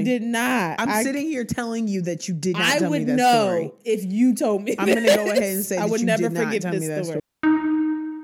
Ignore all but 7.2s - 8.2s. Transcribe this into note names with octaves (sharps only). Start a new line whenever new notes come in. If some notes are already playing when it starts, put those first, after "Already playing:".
D#4